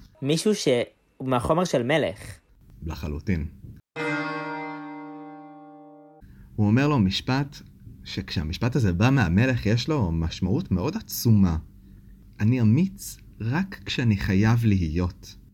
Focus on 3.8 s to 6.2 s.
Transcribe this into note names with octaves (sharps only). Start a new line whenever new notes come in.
D#3 D4